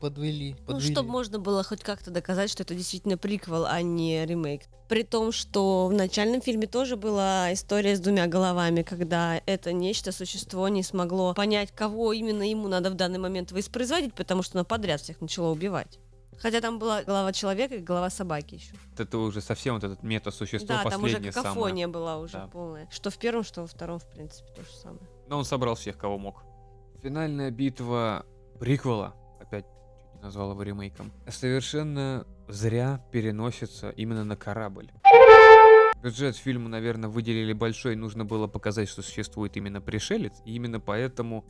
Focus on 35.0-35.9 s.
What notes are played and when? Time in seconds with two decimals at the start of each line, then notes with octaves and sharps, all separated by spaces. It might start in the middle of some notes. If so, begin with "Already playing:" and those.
35.05 G5
35.12 A#4
35.20 C5
35.27 A4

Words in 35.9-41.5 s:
Бюджет фильма, наверное, выделили большой, нужно было показать, что существует именно пришелец, и именно поэтому